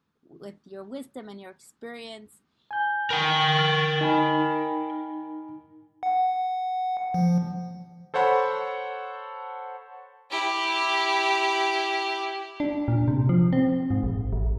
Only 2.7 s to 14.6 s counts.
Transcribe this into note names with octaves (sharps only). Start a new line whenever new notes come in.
G#5 G6
A#4 G5
F6 A6
D#4 G#5 B5
F#5
F3
A4 C5 C#5 F#5 A5 B5
E4 G4
D4
A#2
C3
F3
C4
G#2
A#1
A1